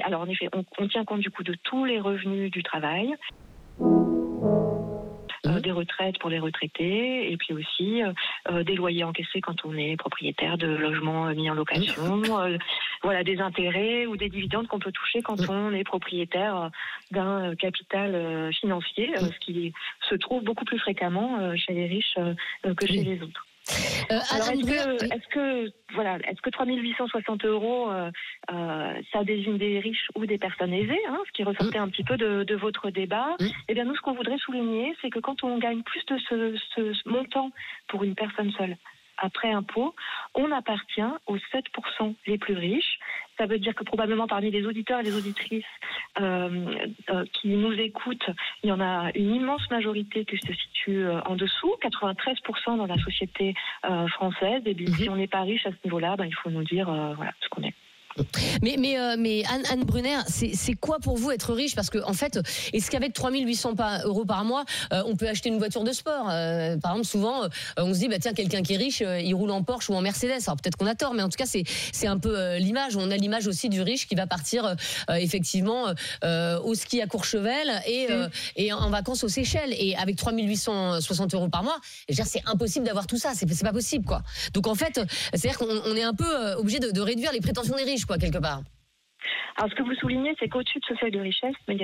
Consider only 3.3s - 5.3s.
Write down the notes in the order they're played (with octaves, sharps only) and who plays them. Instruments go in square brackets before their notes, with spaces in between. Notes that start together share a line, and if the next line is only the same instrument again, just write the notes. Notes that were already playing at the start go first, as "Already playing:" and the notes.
[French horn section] F3 G#3 B3 E4
A2 E3 G#3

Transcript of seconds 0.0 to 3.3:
Alors en effet, on, on tient compte du coup de tous les revenus du travail,